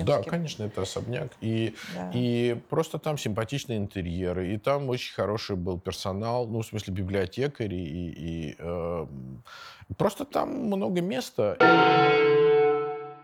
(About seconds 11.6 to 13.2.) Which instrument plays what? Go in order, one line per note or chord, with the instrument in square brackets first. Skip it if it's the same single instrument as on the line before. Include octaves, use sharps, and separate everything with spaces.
[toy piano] E4 B4 [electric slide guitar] A4 F#5